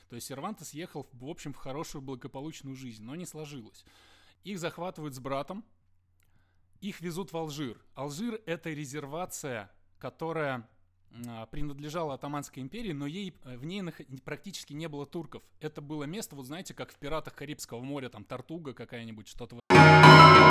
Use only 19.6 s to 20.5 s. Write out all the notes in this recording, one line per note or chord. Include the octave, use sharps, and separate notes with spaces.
F#2 D#3
F#2 D#3 B5
C6
E6
D#3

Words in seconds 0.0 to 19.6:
То есть Сервантес ехал, в общем, в хорошую благополучную жизнь, но не сложилось. Их захватывают с братом, их везут в Алжир. Алжир— это резервация, которая принадлежала Атаманской империи, но ей, э, в ней практически не было турков. Это было место, вот знаете, как в «Пиратах Карибского моря», там Тартуга какая-нибудь, что-то в